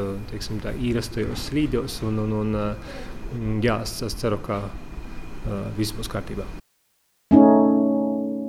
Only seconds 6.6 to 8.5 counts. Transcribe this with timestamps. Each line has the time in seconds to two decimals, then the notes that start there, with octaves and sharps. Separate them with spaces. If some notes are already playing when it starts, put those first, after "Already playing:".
7.31 A3 C#4 D#4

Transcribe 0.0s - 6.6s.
īrastajos slīdos, un, un, un jā, es, ceru, ka viss būs kārtībā.